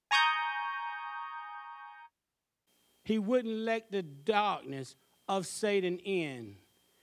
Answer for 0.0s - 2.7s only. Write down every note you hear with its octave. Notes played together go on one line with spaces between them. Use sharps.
G#5 A#5 C#6 D#6 G6